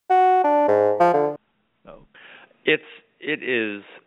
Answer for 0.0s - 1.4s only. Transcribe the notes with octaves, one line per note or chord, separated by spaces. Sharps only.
F#4
D4
G#2
F3
D3